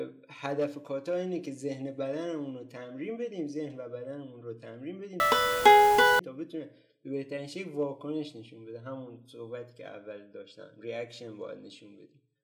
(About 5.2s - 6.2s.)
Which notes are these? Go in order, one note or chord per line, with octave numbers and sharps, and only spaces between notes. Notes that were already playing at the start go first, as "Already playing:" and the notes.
Already playing: D5 E5
B4
G#4
B4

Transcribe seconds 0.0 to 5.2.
هدف کاتا اینه که ذهن بدنمون رو تمرین بدیم ذهن و بدنمون رو تمرین بدیم